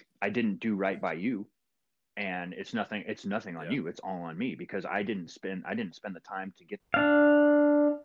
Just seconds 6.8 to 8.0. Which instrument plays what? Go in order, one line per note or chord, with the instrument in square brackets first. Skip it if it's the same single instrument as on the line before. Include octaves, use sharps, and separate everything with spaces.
[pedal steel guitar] D4 F5